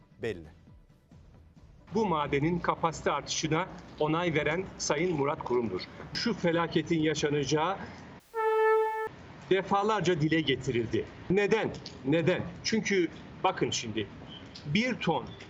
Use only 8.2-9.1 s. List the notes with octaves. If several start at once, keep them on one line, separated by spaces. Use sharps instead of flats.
A4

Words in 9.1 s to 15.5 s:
defalarca dile getirildi. Neden? Neden? Çünkü bakın şimdi bir ton